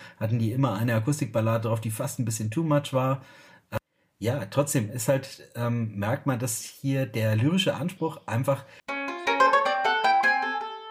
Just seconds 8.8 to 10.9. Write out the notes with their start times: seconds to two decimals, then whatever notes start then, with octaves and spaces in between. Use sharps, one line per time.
8.88 C#4
9.08 F4
9.27 C#4 A#4
9.40 C5
9.46 A4
9.53 C#5
9.65 C4 D5
9.84 A4 F#5
10.04 E4 G5
10.23 C4 G#5
10.42 A4
10.61 A4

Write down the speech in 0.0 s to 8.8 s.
Hatten die immer eine Akustikballade drauf, die fast ein bisschen too much war. Ja, trotzdem ist halt, ähm, merkt man, dass hier der lyrische Anspruch einfach